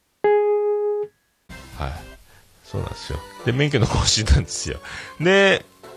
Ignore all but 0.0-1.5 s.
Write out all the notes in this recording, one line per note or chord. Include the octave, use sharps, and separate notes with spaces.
G#4